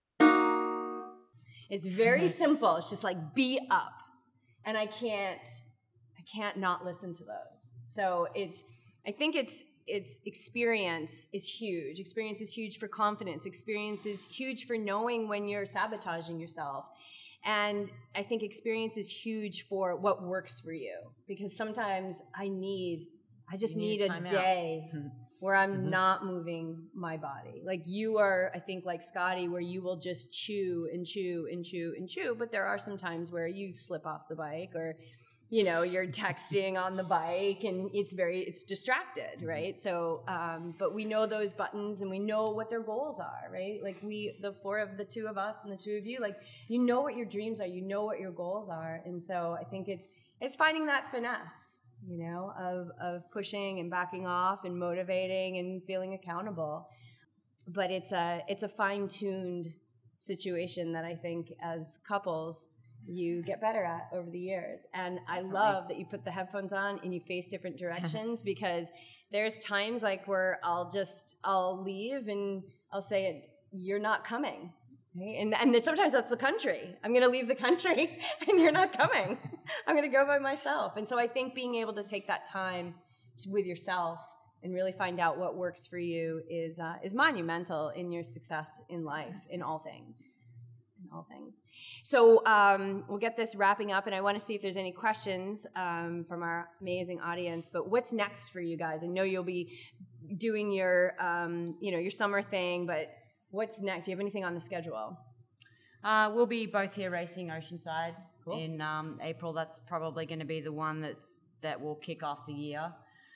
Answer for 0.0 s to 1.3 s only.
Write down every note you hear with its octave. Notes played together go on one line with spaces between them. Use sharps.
A#3 D#4 F#4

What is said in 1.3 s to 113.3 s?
It's very mm-hmm. simple. It's just like be up. And I can't I can't not listen to those. So it's I think it's it's experience is huge. Experience is huge for confidence. Experience is huge for knowing when you're sabotaging yourself. And I think experience is huge for what works for you because sometimes I need, I just need need, a a day where I'm Mm-hmm. not moving my body. Like you are, I think, like Scotty, where you will just chew and chew and chew and chew. But there are some times where you slip off the bike or, you know, you're texting on the bike and it's very, it's distracted, right? So, um, but we know those buttons and we know what their goals are, right? Like we, the four of the two of us and the two of you, like you know what your dreams are, you know what your goals are. And so I think it's, it's finding that finesse you know, of of pushing and backing off and motivating and feeling accountable. But it's a it's a fine tuned situation that I think as couples you get better at over the years. And I love that you put the headphones on and you face different directions because there's times like where I'll just I'll leave and I'll say you're not coming. Right? And and then sometimes that's the country. I'm going to leave the country, and you're not coming. I'm going to go by myself. And so I think being able to take that time to, with yourself and really find out what works for you is uh, is monumental in your success in life, in all things, in all things. So um, we'll get this wrapping up, and I want to see if there's any questions um, from our amazing audience. But what's next for you guys? I know you'll be doing your um, you know your summer thing, but what's next? Do you have anything on the schedule? Uh, we'll be both here racing Oceanside in um, April. That's probably going to be the one that's that will kick off the year.